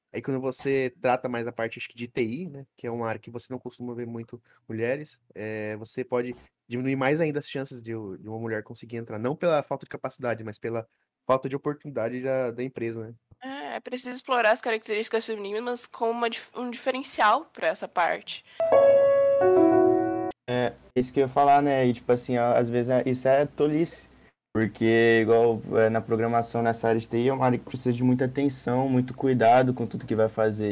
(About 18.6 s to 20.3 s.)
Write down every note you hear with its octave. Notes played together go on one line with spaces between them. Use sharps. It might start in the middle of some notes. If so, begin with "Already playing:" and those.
Already playing: E5
C#5
F#4
E4
F#4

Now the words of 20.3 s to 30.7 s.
É, isso que eu ia falar, né? E, tipo assim, às vezes é, isso é tolice. Porque, igual é, na programação nessa área de TI, é uma área que precisa de muita atenção, muito cuidado com tudo que vai fazer.